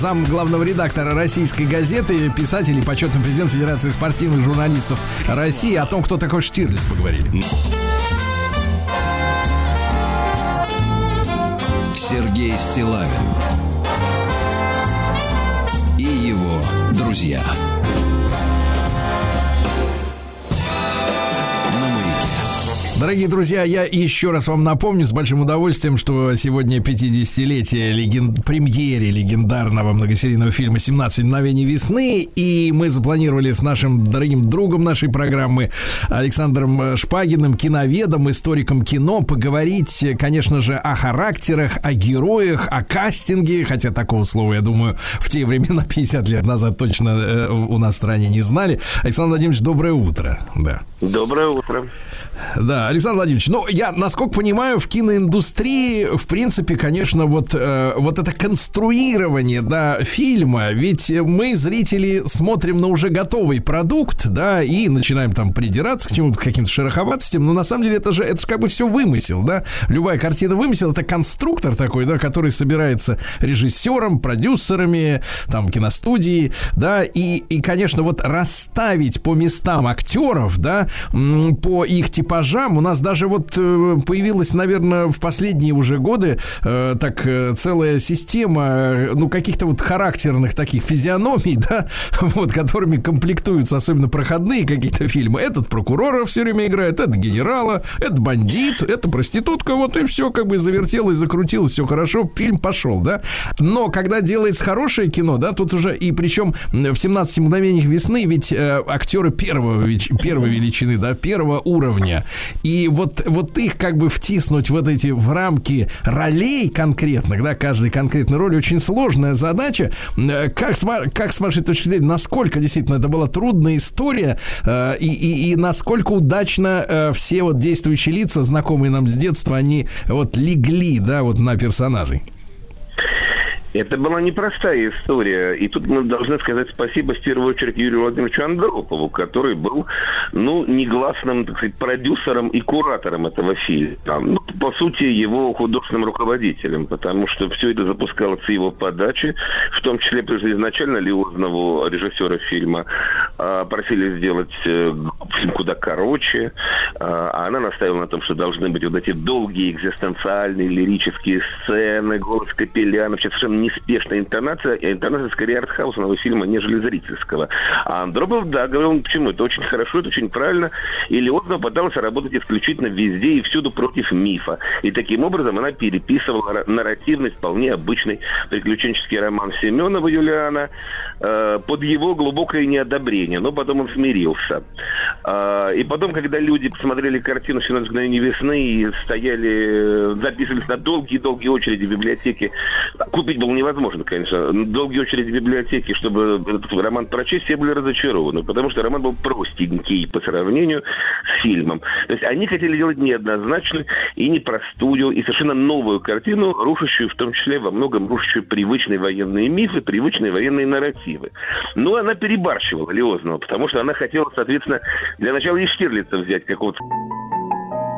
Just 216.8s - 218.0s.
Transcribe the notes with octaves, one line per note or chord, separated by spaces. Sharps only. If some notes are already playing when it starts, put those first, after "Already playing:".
Already playing: B2 A5
A3 A5
B5
F#3 A5
G#5
B2 D#5